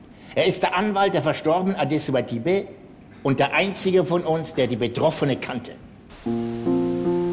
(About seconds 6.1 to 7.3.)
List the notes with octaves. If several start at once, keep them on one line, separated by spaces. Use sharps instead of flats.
A#2
F3 C4
F3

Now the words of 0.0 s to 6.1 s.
Er ist der Anwalt der verstorbenen Adesua Tibe und der einzige von uns, der die Betroffene kannte.